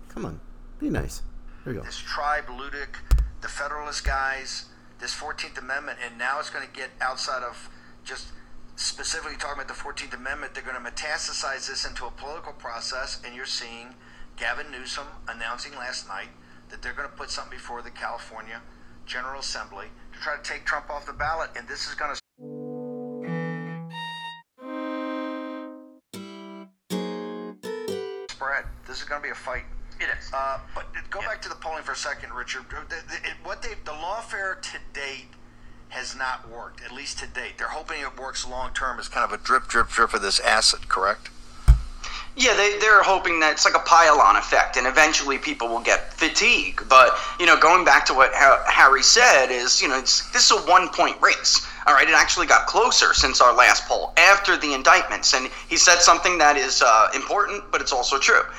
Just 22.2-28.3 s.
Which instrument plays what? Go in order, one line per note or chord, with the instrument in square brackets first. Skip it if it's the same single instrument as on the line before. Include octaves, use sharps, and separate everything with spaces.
[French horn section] D3 B3
[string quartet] E3
A#5
[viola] C4 D#4
[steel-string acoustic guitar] G3 E4
F#3 A#3 D#4 G#4 C5
B3 A4 A#4
G4 B4 F#5